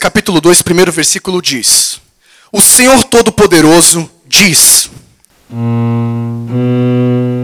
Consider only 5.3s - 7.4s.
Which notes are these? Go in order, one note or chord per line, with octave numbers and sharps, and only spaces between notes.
A#2
B2